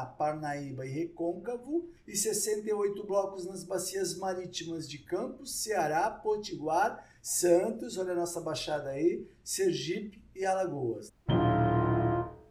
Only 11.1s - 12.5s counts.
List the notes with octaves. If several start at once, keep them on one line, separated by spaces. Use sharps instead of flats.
D#1 B1 A#2 F#3 D4 E4 F4 G7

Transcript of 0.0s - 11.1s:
Parnaíba e Recôncavo e 68 blocos nas bacias marítimas de Campos, Ceará, Potiguar, Santos, olha a nossa baixada aí, Sergipe e Alagoas.